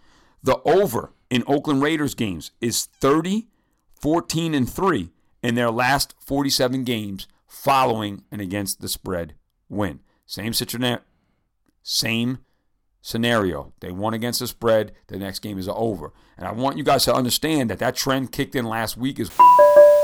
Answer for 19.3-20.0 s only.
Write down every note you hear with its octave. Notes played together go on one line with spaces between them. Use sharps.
B5
D5
D5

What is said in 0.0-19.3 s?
The over in Oakland Raiders games is 30, 14, and 3 in their last 47 games following an against the spread win. Same situation, same scenario. They won against the spread. The next game is over. And I want you guys to understand that that trend kicked in last week as